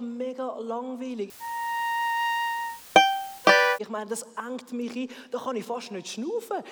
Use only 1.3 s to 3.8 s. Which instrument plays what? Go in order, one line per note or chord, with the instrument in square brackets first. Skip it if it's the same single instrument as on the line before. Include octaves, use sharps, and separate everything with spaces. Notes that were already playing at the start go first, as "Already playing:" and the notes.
[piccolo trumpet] A#5
[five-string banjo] G5
[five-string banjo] G4 D5 [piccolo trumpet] B4